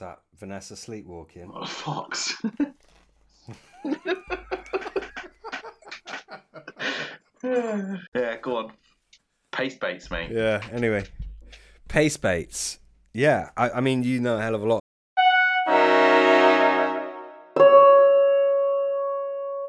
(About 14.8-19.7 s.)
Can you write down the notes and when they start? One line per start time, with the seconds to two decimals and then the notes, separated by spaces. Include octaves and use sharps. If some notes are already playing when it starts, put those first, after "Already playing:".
15.18 F#5
15.68 F#3 C#4 D#4 F#4 A#4 E5
17.56 C#5 E6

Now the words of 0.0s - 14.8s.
that Vanessa sleepwalking? What a fox. yeah, go on. Paste baits, mate. Yeah. Anyway, Paste baits. Yeah, I, I mean, you know a hell of a lot